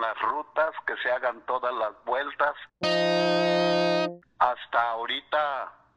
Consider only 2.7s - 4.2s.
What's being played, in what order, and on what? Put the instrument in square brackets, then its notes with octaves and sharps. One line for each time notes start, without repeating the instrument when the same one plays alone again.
[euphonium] F3 [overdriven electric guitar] D#4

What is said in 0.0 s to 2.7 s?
las rutas, que se hagan todas las vueltas.